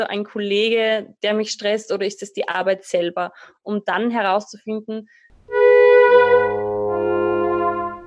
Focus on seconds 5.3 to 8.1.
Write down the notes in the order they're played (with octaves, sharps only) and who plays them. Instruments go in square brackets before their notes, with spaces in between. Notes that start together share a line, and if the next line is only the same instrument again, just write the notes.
[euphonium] G#4 [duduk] B4
[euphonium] G#2
[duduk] F4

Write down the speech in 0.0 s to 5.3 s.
ein Kollege, der mich stresst oder ist es die Arbeit selber? Um dann herauszufinden,